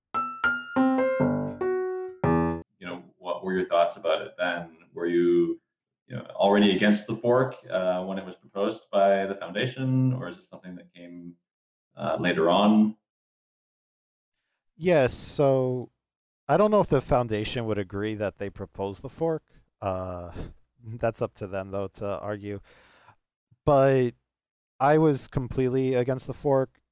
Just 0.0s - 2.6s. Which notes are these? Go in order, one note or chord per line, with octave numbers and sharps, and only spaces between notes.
E6
F6
C4
C5
G1
F#4
E2